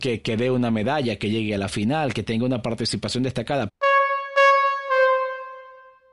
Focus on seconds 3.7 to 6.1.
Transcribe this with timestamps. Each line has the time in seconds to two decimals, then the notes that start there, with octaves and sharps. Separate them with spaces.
3.82 C#5
4.37 C#5
4.90 C5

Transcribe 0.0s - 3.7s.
que, dé una medalla, que llegue a la final, que tenga una participación destacada,